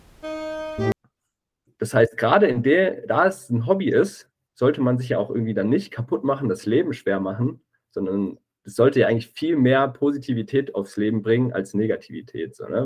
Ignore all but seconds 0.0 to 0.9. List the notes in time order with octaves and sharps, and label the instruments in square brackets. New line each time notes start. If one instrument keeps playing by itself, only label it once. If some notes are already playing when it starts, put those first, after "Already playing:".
[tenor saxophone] D#4
[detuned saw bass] A2 [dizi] G4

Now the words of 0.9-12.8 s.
das heißt, gerade in der, da es ein Hobby ist, sollte man sich ja auch irgendwie dann nicht kaputt machen, das Leben schwer machen, sondern das sollte ja eigentlich viel mehr Positivität aufs Leben bringen als Negativität. So, ne?